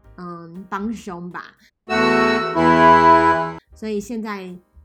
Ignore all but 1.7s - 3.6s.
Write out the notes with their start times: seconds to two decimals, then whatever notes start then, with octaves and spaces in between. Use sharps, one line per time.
1.89 E2 A3 F#4 E6
2.55 E2 E3 E4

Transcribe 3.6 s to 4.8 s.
所以现在